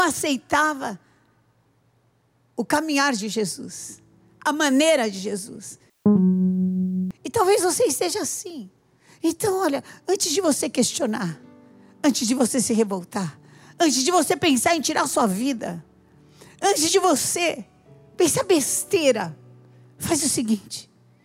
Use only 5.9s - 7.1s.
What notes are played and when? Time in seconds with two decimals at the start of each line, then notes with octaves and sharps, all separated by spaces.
6.06 G#3
6.15 F#3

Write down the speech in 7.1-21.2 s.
E talvez você esteja assim. Então, olha, antes de você questionar, antes de você se revoltar, antes de você pensar em tirar sua vida, antes de você pensar besteira, faz o seguinte: